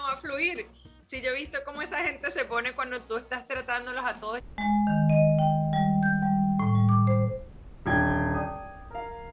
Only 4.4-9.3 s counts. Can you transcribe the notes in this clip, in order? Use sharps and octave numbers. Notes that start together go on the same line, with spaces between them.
G#3
D#3
D#5
G5
G3
G6
G3
A2
G3
D6
C5
D#1 D3 D4 F4 G5 G#6
D5 G5 D#6
A#4 F5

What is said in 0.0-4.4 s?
va a fluir. Si yo he visto cómo esa gente se pone cuando tú estás tratándolos a todos